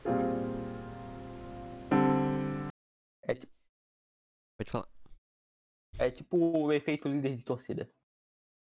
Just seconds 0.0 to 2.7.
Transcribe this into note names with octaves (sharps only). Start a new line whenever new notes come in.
A#2 G3 C4 F4 G#4
D3 G3 C4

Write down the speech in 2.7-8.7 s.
É tipo, Pode falar. é tipo o efeito líder de torcida.